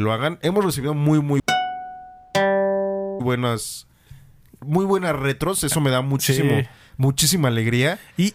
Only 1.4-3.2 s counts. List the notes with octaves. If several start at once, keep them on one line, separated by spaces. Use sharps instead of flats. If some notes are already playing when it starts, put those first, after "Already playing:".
F#5
G3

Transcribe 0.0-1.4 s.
lo hagan. Hemos recibido muy, muy